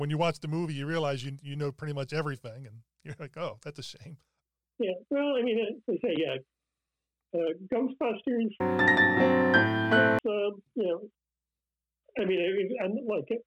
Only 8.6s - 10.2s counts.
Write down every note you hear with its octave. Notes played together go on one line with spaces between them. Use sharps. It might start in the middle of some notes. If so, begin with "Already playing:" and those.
Already playing: G2 F#3 C4
G2 A6
A#6
A6
F#3 C4
A2 G6
A3 C4 F#6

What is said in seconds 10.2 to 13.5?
Uh, you know, I mean, it, like